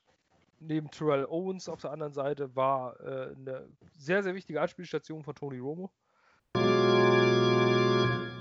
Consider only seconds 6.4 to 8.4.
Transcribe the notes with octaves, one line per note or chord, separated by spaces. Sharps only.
B2 F#3 G#3 F4 D6 G#6